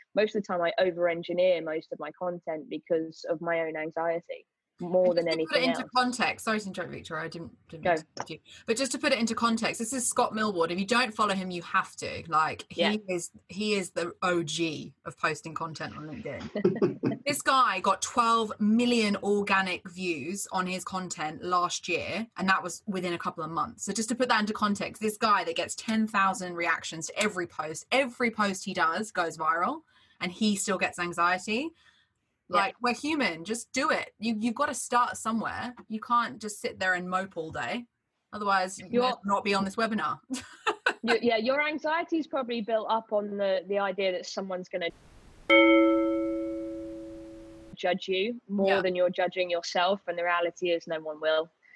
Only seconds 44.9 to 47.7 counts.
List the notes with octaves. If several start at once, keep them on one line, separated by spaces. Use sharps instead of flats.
E4 C#5 E6 C7 C#7 G7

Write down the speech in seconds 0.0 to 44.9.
most of the time I over engineer most of my content because of my own anxiety more than anything. Put it into else. context. Sorry to interrupt, Victoria. I didn't, didn't Go. you. But just to put it into context, this is Scott Millward. If you don't follow him, you have to. Like he yeah. is he is the OG of posting content on LinkedIn. this guy got 12 million organic views on his content last year, and that was within a couple of months. So just to put that into context, this guy that gets 10,000 reactions to every post, every post he does goes viral, and he still gets anxiety like we're human, just do it. You you've got to start somewhere. You can't just sit there and mope all day. Otherwise, you will not be on this webinar. yeah, your anxiety is probably built up on the the idea that someone's going to